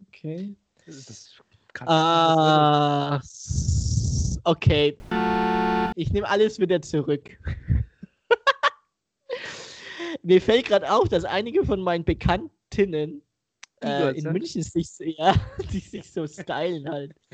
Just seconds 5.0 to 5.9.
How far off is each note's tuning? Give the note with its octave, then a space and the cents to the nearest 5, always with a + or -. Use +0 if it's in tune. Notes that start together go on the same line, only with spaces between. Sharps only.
F#3 +0 A3 +0 F4 +0